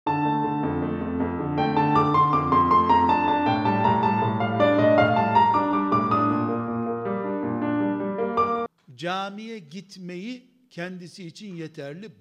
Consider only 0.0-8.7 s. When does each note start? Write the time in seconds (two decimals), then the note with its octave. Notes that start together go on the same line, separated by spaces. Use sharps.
0.06 D3 A5
0.25 A3
0.44 D3
0.63 F2
0.82 A3
1.01 F2
1.20 F2
1.39 D3
1.58 A3 G5
1.76 D3 A5
1.95 D3 D6
2.14 D3 C6
2.33 F2 D6
2.52 F2 C6
2.71 A3 C6
2.89 F2 A#5
3.08 D4 A5
3.28 D4 A5
3.46 A2 G5
3.65 G3 A5
3.84 A2 A#5
4.03 G3 A5
4.22 A2
4.40 G3 F5
4.59 D4 D5
4.78 A2 D#5
4.98 A2 F5
5.16 G3 A5
5.35 G3 A#5
5.54 D4 D6
5.73 G3 D6
5.92 A2 D6
6.11 D4 D#6
6.30 A#2
6.48 A#3
6.68 A#2
6.86 A#3
7.05 G3
7.24 D4
7.43 A#2
7.62 D4
7.80 G3
8.00 G3
8.18 A#3
8.37 A#3 D6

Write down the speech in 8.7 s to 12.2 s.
camiye gitmeyi kendisi için yeterli